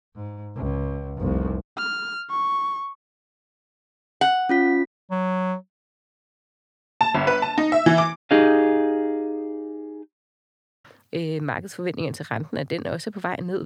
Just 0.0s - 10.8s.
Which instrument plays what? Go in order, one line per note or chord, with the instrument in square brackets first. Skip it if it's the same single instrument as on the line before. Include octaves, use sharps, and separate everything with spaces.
[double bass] G#2
C#2
F1 C2
[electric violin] F6
C#6
[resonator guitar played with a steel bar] F#5
[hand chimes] C#4 F4 B6
[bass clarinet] F#3
[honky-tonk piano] A5
G1
B4
A5
D#4
E5
E3
D6
[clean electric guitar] D#4 G4 G#4 D#5 F5